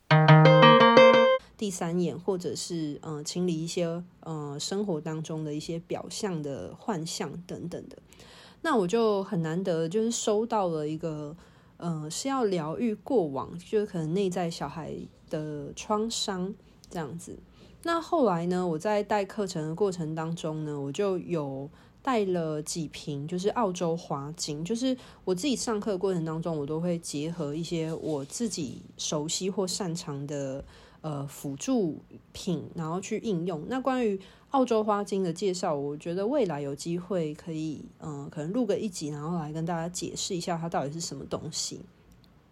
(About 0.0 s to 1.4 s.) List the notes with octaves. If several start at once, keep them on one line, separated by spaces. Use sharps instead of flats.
D#3
D#3
C5
A#3
A#3
C5
C5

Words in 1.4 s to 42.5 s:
第三眼，或者是呃，清理一些呃生活当中的一些表象的幻象等等的。那我就很难得，就是收到了一个呃，是要疗愈过往，就是可能内在小孩的创伤这样子。那后来呢，我在带课程的过程当中呢，我就有。带了几瓶，就是澳洲花精，就是我自己上课过程当中，我都会结合一些我自己熟悉或擅长的呃辅助品，然后去应用。那关于澳洲花精的介绍，我觉得未来有机会可以，嗯、可能录个一集，然后来跟大家解释一下它到底是什么东西。